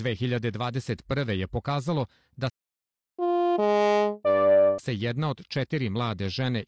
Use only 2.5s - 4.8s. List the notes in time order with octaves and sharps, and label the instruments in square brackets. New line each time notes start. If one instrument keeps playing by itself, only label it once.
[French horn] F4
G#3
[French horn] G2 [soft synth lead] D5